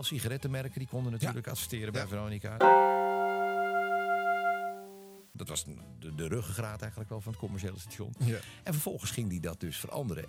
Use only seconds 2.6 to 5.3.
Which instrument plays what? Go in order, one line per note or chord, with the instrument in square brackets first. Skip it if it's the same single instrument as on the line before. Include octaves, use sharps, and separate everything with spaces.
[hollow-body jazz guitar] G3 G4 [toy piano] C5 A#5 [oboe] F5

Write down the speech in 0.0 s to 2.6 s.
Sigarettenmerken die konden natuurlijk adverteren bij Veronica.